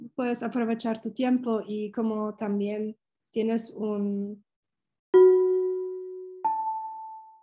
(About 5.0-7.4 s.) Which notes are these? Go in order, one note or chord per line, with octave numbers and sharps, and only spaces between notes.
F#4
A5